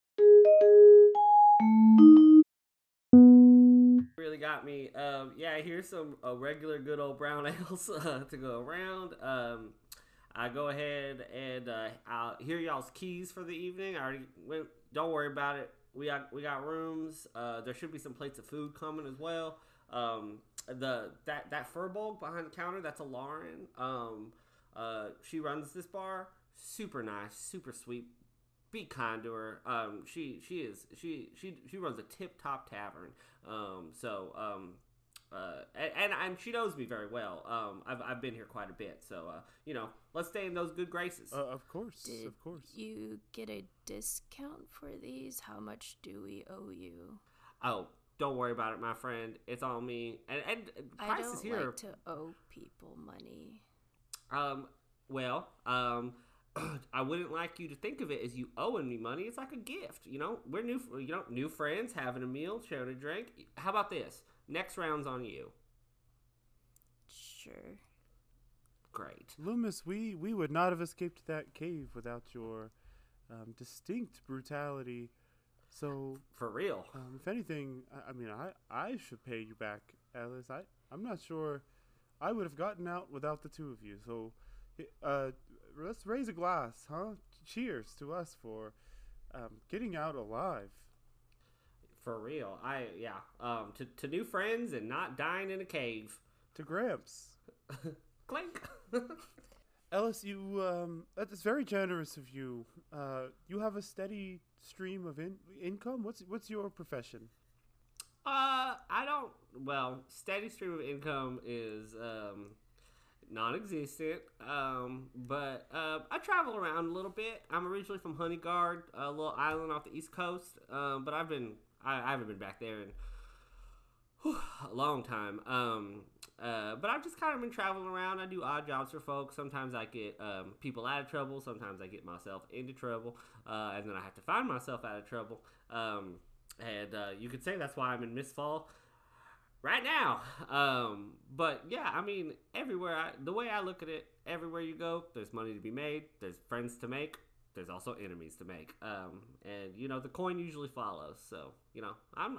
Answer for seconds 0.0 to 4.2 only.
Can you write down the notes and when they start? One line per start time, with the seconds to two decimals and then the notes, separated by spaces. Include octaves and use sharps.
0.18 G#4
0.45 D#5
0.61 G#4
1.15 G#5
1.60 A3
1.98 D#4
2.17 D#4
3.13 B3